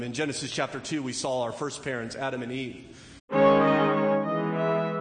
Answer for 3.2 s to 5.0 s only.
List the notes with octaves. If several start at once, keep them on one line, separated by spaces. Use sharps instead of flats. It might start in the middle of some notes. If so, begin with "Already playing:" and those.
D#3 G#3 C#4 C#5
D#5
C#5
E3 G#3 B3 D#5
E5